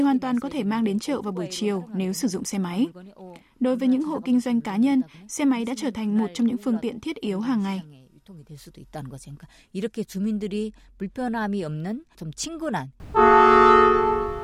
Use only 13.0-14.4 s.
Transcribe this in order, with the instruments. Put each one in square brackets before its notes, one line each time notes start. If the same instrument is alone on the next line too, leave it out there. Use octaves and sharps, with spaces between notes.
[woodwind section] A#3 F#4 G#4 [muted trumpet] A4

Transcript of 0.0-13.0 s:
hoàn toàn có thể mang đến chợ vào buổi chiều nếu sử dụng xe máy. Đối với những hộ kinh doanh cá nhân, xe máy đã trở thành một trong những phương tiện thiết yếu hàng ngày. 유통이 될 수도 있다는 거죠. 그러니까 이렇게 주민들이 불편함이 없는 좀 친근한